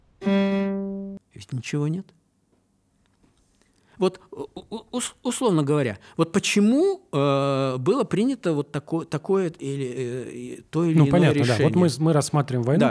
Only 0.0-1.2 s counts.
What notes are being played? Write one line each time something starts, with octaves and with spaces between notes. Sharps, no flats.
G3